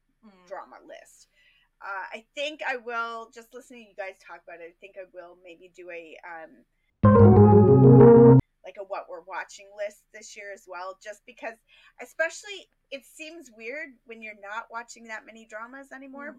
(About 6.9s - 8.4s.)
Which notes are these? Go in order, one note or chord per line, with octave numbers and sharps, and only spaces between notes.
G#2 C5
G#2 A#4
F#4
G#2 G#4
F#3
C3
A#3
A#3 A#4
C3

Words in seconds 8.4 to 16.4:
like a what we're watching list this year as well, just because especially it seems weird when you're not watching that many dramas anymore, Mm.